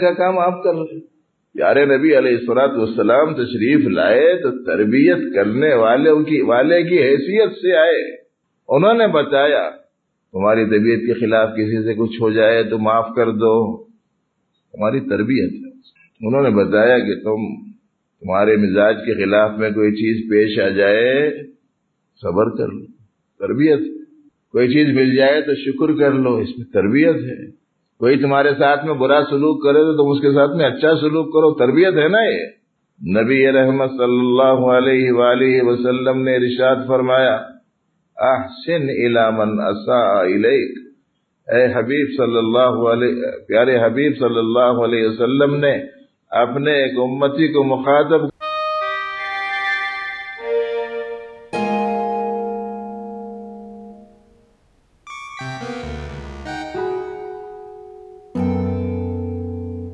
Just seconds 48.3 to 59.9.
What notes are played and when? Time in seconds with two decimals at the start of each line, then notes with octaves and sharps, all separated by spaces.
48.42 D#5
48.82 G4
49.18 G5 A6 C7
50.39 A#3 A#4 D5
51.53 G#3 A#3 F4 A#4 D#5 G#5
55.07 C#6 D6
55.37 C3 G5 B6
55.61 A#3 B3
55.83 D2
56.09 C#2
56.45 D#4 F#5 G5
56.74 F#4 G#4 B5
58.35 F#2 B3 A4 G5